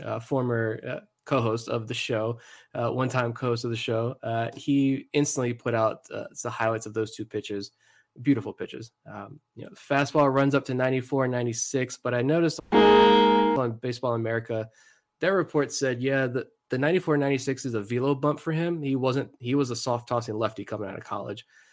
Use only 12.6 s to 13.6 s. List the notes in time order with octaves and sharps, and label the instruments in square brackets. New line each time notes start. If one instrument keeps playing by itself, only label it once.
[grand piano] G#3 D#4 G#4 [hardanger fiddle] A#3